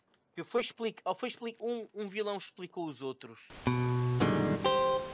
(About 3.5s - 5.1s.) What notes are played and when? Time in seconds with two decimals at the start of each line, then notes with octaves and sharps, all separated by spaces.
3.67 B2
4.20 F#2 A#2 D3 D#3 G3 G#3
4.65 G4 C5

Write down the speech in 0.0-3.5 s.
que foi, explica... ou foi explica... um, um vilão explicou os outros.